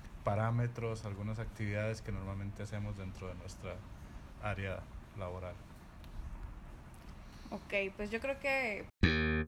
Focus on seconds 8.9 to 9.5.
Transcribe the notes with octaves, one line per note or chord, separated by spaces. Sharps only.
D#2